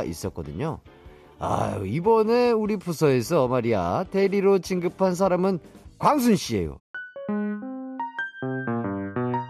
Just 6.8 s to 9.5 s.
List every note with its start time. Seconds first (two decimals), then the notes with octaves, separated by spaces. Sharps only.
6.94 F#6
7.16 C#5
7.28 G#3
7.62 C4
7.99 A#5
8.19 G6
8.42 C3
8.67 A#2
8.84 G2
9.16 B2
9.34 A#5